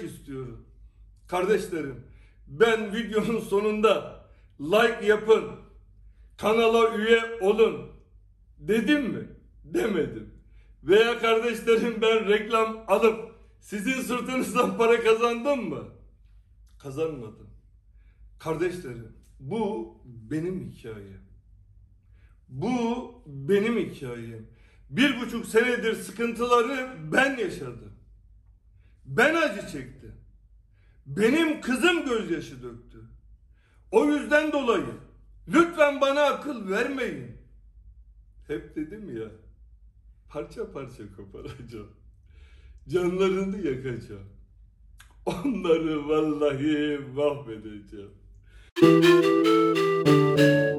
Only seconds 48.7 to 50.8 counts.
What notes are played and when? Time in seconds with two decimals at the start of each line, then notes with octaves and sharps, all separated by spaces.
48.77 F4
48.82 E3 G4
49.02 F4
49.22 G4
49.44 A4
49.75 G4
50.05 D3 G4
50.36 D3 C#5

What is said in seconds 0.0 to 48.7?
istiyorum. Kardeşlerim, ben videonun sonunda like yapın, kanala üye olun dedim mi? Demedim. Veya kardeşlerim ben reklam alıp sizin sırtınızdan para kazandım mı? Kazanmadım. Kardeşlerim, bu benim hikayem. Bu benim hikayem. Bir buçuk senedir sıkıntıları ben yaşadım. Ben acı çektim. Benim kızım gözyaşı döktü. O yüzden dolayı lütfen bana akıl vermeyin. Hep dedim ya parça parça koparacağım. Canlarını yakacağım. Onları vallahi mahvedeceğim.